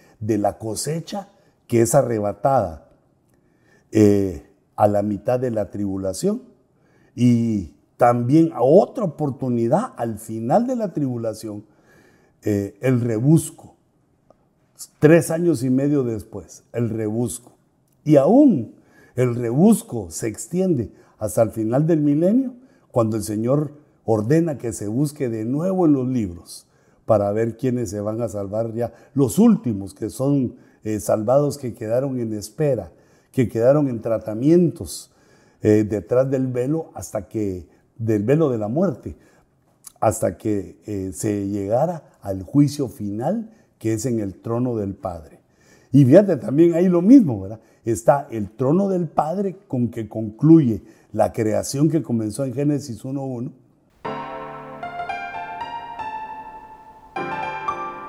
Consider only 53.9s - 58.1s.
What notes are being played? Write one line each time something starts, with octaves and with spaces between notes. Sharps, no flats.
D2 D3 A3 C4 A#5
F5
F5
G5
A5
A#5
A5
G2 D3 F3 C4 G5
A5
G5
D6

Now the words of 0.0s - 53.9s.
de la cosecha que es arrebatada eh, a la mitad de la tribulación y también a otra oportunidad al final de la tribulación, eh, el rebusco. Tres años y medio después, el rebusco. Y aún el rebusco se extiende hasta el final del milenio, cuando el Señor ordena que se busque de nuevo en los libros para ver quiénes se van a salvar ya, los últimos que son eh, salvados que quedaron en espera, que quedaron en tratamientos eh, detrás del velo hasta que, del velo de la muerte, hasta que eh, se llegara al juicio final que es en el trono del Padre. Y fíjate, también ahí lo mismo, ¿verdad? Está el trono del Padre con que concluye la creación que comenzó en Génesis 1.1